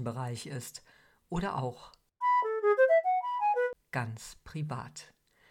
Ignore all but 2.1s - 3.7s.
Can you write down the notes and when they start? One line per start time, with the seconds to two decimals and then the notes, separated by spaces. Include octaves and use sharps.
2.21 B5
2.44 A4
2.62 G#4
2.78 C5
2.89 E5
3.04 F#5
3.22 B5
3.40 G#5
3.55 B4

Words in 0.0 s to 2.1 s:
Bereich ist oder auch